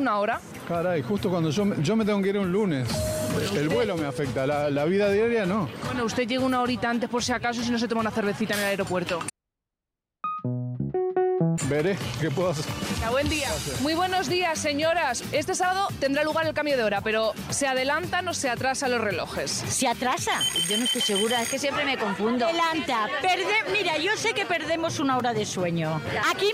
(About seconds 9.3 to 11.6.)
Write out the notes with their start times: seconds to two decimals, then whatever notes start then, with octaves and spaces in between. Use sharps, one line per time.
10.24 D#6
10.45 B2
10.80 C#2
10.94 F#4
11.16 F#4
11.40 E3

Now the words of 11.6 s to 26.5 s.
Veré qué puedo hacer. Venga, buen día. Muy buenos días, señoras. Este sábado tendrá lugar el cambio de hora, pero ¿se adelantan o se atrasan los relojes? ¿Se atrasa? Yo no estoy segura, es que siempre me confundo. Adelanta, perde... Mira, yo sé que perdemos una hora de sueño. Aquí